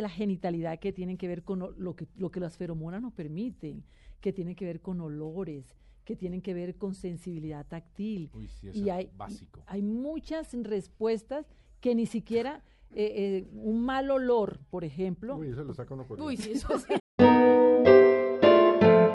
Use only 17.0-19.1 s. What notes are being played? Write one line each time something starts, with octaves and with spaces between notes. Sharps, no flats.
B3 D#4 A#4
G4 C5 E5
A3 E4 F4 G#4 D5
F3 A3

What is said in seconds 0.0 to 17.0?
la genitalidad que tienen que ver con lo que lo que las feromonas nos permiten que tienen que ver con olores que tienen que ver con sensibilidad táctil Uy, sí, eso y es hay básico. hay muchas respuestas que ni siquiera eh, eh, un mal olor por ejemplo Uy, eso lo saca uno por Uy, sí, eso sí,